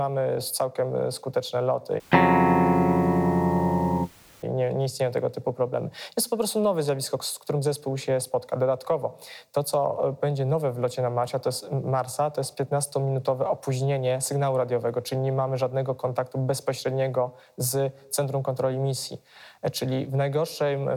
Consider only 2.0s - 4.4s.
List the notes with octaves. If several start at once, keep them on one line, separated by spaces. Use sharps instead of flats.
F2 C#3 F#3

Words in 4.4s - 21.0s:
i nie, nie istnieją tego typu problemy. Jest to po prostu nowe zjawisko, z którym zespół się spotka. Dodatkowo to, co e, będzie nowe w locie na Marsa, to jest, Marsa, to jest 15-minutowe opóźnienie sygnału radiowego, czyli nie mamy żadnego kontaktu bezpośredniego z Centrum Kontroli Misji. E, Czyli w najgorszym